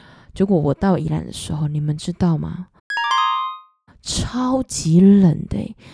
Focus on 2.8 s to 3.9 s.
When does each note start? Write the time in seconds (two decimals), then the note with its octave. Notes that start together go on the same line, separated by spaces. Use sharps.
2.90 G#6
2.97 A#5
3.04 D6
3.11 C6
3.18 D#6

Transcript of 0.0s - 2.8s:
结果我到宜兰的时候，你们知道吗？